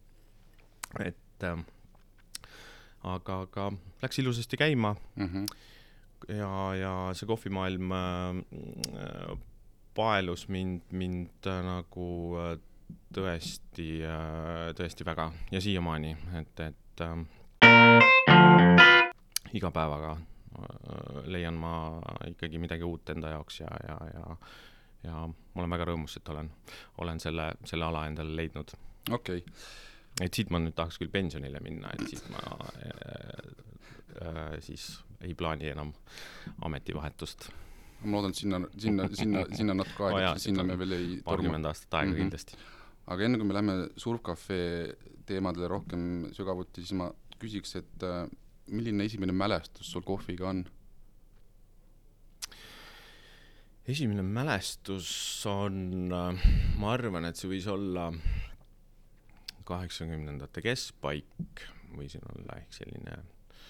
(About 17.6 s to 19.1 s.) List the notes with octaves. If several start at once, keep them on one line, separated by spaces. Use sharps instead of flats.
A#2 A#4
C5
D2 F3
F2
F4 B4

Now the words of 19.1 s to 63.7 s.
iga päevaga äh, leian ma ikkagi midagi uut enda jaoks ja, ja, ja, ja ma olen väga rõõmus, et olen, olen selle, selle ala endale leidnud. okei okay. et siit ma nüüd tahaks küll pensionile minna, et siit ma äh, äh, siis ei plaani enam ametivahetust ma loodan, et sinna, sinna, sinna, sinna natuke aega oh, sinna me veel ei paarkümmend aastat aega mm -hmm. kindlasti. aga enne kui me läheme Surfcafe teemadele rohkem sügavuti, siis ma küsiks, et äh, milline esimene mälestus sul kohviga on? esimene mälestus on, äh, ma arvan, et see võis olla kaheksakümnendate keskpaik, võisin olla ehk selline